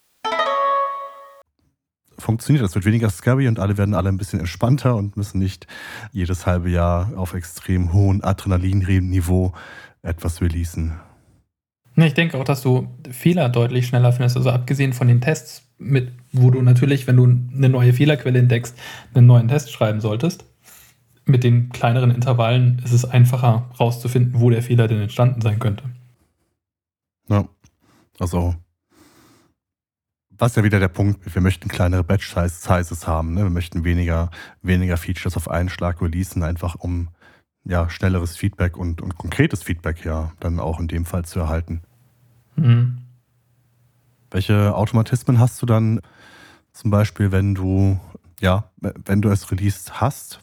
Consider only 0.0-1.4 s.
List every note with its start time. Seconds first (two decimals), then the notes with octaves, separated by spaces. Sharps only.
0.25 A4
0.32 E4
0.39 D#5
0.46 C#5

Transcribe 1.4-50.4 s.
funktioniert. Es wird weniger scary und alle werden alle ein bisschen entspannter und müssen nicht jedes halbe Jahr auf extrem hohem Adrenalinniveau etwas releasen. Ich denke auch, dass du Fehler deutlich schneller findest. Also abgesehen von den Tests, mit, wo du natürlich, wenn du eine neue Fehlerquelle entdeckst, einen neuen Test schreiben solltest. Mit den kleineren Intervallen ist es einfacher rauszufinden, wo der Fehler denn entstanden sein könnte. Ja, also was ja wieder der Punkt, wir möchten kleinere Batch-Sizes haben. Ne? Wir möchten weniger, weniger Features auf einen Schlag releasen, einfach um ja, schnelleres Feedback und, und konkretes Feedback ja dann auch in dem Fall zu erhalten. Mhm. Welche Automatismen hast du dann zum Beispiel, wenn du, ja, wenn du es released hast?